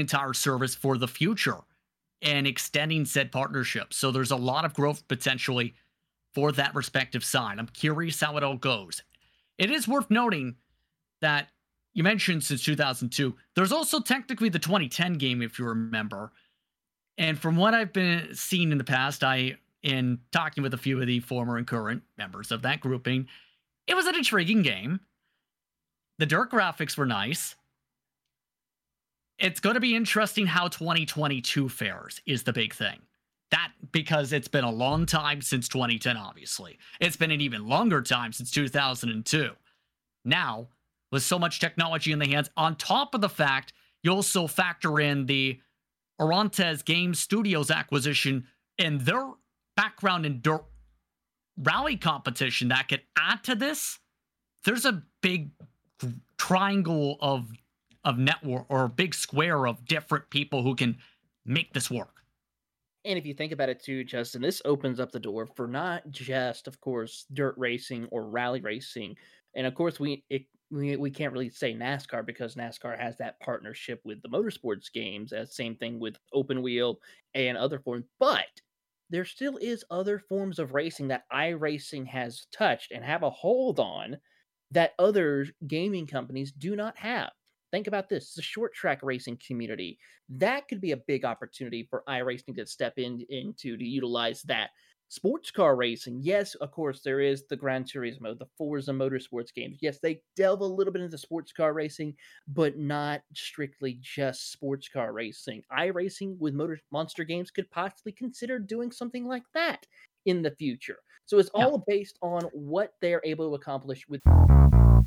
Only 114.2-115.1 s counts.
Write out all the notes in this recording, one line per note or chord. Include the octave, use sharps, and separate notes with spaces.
E1
C#2
A#1